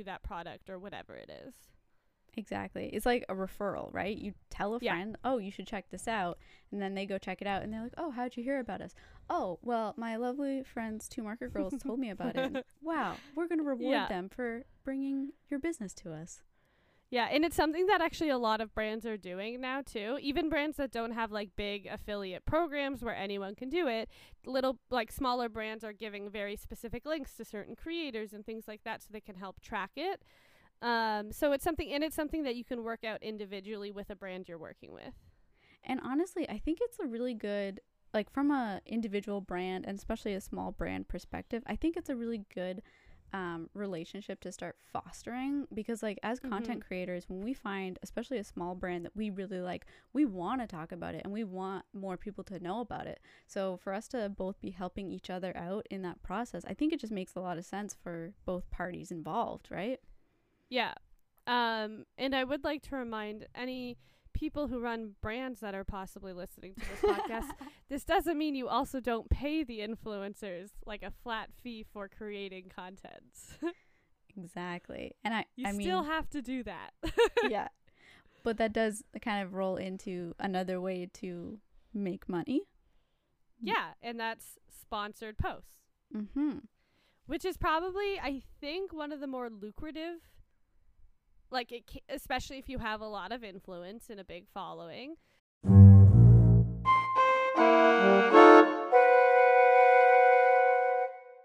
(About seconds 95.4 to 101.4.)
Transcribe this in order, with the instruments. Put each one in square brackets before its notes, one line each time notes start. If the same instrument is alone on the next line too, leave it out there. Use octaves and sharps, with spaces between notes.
[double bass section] G2
A#1
[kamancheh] C6
C5
[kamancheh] A#3 F#5 [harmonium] E4
[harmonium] G3
[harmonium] D#4 F4 A4 [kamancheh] C#5 F#5
[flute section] B4 C5 F#5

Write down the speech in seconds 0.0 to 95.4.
that product or whatever it is. Exactly. It's like a referral, right? You tell a Yeah. friend, "Oh, you should check this out," and then they go check it out, and they're like, "Oh, how'd you hear about us?" "Oh, well, my lovely friends, two market girls, told me about it." Wow, we're gonna reward Yeah. them for bringing your business to us. Yeah, and it's something that actually a lot of brands are doing now too. Even brands that don't have like big affiliate programs where anyone can do it, little like smaller brands are giving very specific links to certain creators and things like that so they can help track it. Um, so it's something and it's something that you can work out individually with a brand you're working with. And honestly, I think it's a really good like from a individual brand and especially a small brand perspective, I think it's a really good um, relationship to start fostering because like as content creators when we find especially a small brand that we really like we want to talk about it and we want more people to know about it. So for us to both be helping each other out in that process i think it just makes a lot of sense for both parties involved right? Yeah. Um, and I would like to remind any people who run brands that are possibly listening to this podcast this doesn't mean you also don't pay the influencers like a flat fee for creating content. exactly and i you i mean still have to do that. yeah. But that does kind of roll into another way to make money. yeah, and that's sponsored posts, Mm-hmm. which is probably I think one of the more lucrative like it especially if you have a lot of influence and a big following,